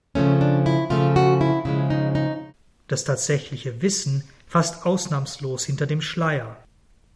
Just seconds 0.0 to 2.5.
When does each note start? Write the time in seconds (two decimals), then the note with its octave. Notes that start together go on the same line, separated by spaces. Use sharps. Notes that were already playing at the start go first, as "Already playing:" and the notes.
0.15 C#3 F3 A3 C#4
0.41 D4
0.66 E4
0.90 C#3 F3 A3 F4
1.16 F#4
1.41 E4
1.65 C#3 F3 G#3 E4
1.90 D#4
2.15 D#4